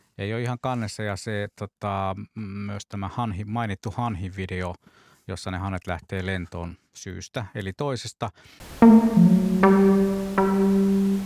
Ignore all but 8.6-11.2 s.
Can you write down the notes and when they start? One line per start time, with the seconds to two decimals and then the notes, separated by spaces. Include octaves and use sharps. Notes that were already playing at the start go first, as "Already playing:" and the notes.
8.82 A#3
8.89 A3
9.17 F3
9.26 F#3
9.63 G3
10.38 G3